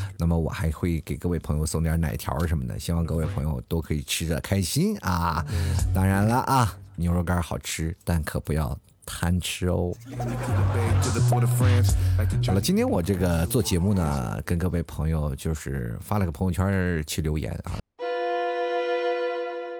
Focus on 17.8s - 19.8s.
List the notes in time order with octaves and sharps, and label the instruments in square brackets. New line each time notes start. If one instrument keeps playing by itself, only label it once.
[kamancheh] F4 B4